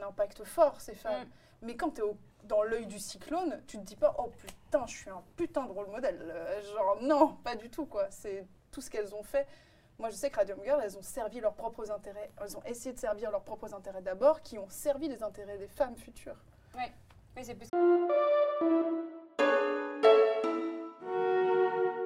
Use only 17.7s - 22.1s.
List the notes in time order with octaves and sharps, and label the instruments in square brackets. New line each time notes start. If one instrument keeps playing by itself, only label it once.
[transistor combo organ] F4
D5
E4
[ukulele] D4 G#4 B4 C#5
A4 C#5 E5
E4
[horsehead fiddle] F#4 A#4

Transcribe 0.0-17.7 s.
impact fort ces femmes. Mm. Mais quand tu es dans l'œil du cyclone, tu te dis pas oh putain, je suis un putain de rôle modèle. Genre non, pas du tout quoi. C'est tout ce qu'elles ont fait. Moi, je sais que Radium Girl, elles ont servi leurs propres intérêts. Elles ont essayé de servir leurs propres intérêts d'abord, qui ont servi les intérêts des femmes futures. Oui, c'est plus